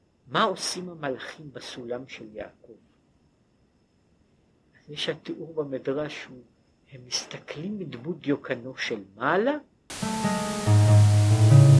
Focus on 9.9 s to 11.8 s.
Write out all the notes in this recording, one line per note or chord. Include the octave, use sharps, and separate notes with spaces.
A3
G#3
G#2
G#2
A2
C#3